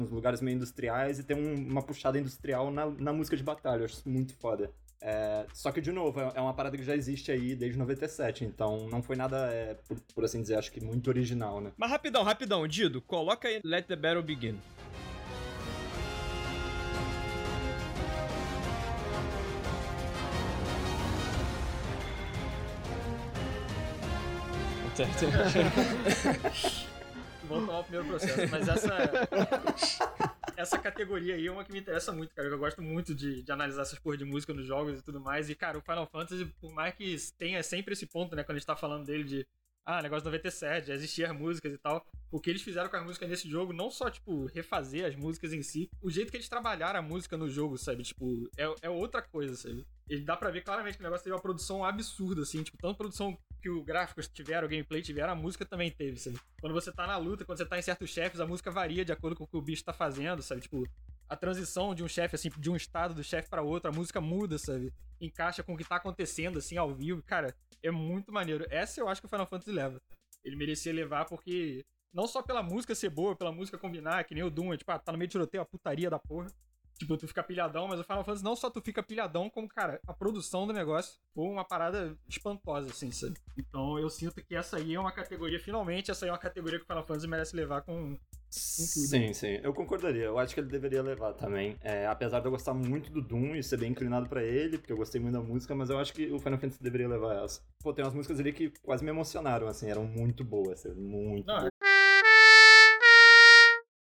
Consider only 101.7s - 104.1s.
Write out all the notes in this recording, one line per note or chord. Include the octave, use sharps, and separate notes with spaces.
G4
A4
A#4